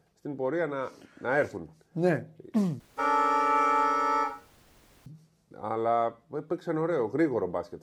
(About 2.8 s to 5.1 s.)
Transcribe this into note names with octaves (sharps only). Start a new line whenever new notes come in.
C#4 D4 A4 A#4